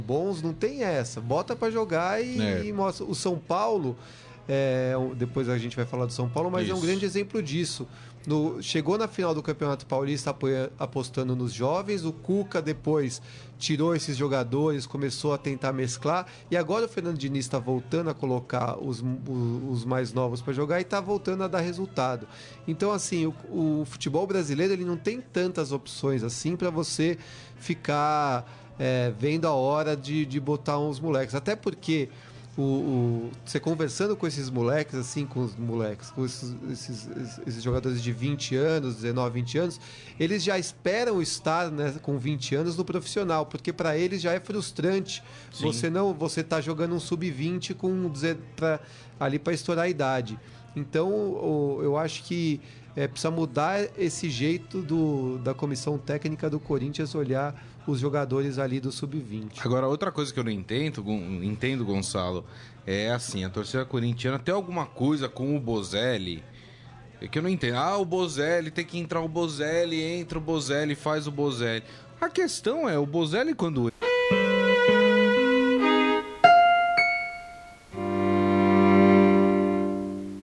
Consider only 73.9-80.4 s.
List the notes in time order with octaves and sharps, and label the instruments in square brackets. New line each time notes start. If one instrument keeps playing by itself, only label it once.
[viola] B4
[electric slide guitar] G3 A4 C5
G#3 A4
C4
[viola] D#4 G#4
[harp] F5
C#7
[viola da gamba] G2 G3 F4